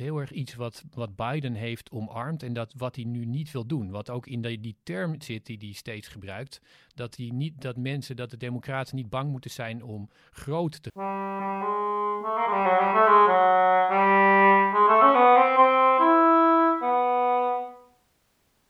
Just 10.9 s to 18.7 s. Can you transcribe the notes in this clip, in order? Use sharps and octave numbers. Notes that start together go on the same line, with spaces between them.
G3
G3
G#3
A3
A#3
G#3
G3
F#3
G3
A3
G#3
F#3
G3
G#3
A3
C#4
B3
C4
C4
E4
B3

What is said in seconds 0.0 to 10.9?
heel erg iets wat, wat Biden heeft omarmd en dat wat hij nu niet wil doen. Wat ook in die, die term zit die hij steeds gebruikt, dat, hij niet, dat mensen, dat de democraten niet bang moeten zijn om groot te